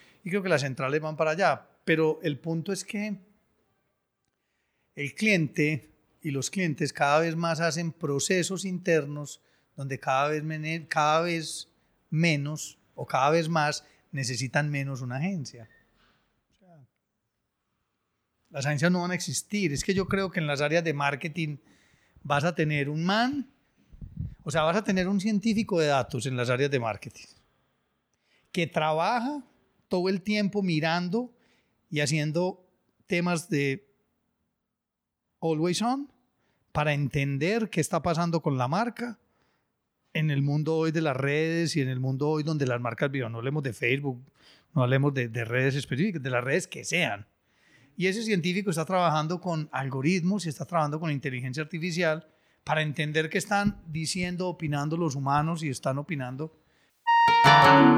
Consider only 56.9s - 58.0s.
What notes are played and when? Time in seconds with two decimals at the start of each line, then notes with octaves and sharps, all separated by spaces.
57.07 A#5
57.28 A#4
57.44 D3 E3 D5 F5 B5
57.62 D3 F#3 C#4 C#5
57.78 B3 E4